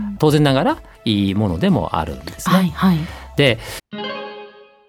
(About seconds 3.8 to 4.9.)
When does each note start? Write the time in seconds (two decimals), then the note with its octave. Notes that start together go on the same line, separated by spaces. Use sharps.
3.93 G#3
3.98 G#4
4.04 C5
4.09 C#5
4.15 G#4